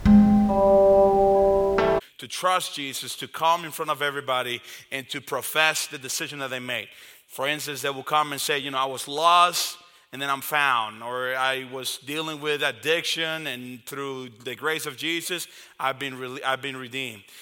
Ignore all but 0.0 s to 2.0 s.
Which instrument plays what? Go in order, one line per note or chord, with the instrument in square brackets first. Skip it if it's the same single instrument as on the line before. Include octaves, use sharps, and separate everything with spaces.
[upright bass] G#3 [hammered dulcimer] C4
[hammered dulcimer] G3
G3
E4
[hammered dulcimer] E3 [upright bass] A3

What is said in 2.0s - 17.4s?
to trust Jesus, to come in front of everybody, and to profess the decision that they made. For instance, they will come and say, You know, I was lost and then I'm found. Or I was dealing with addiction, and through the grace of Jesus, I've been, re- I've been redeemed.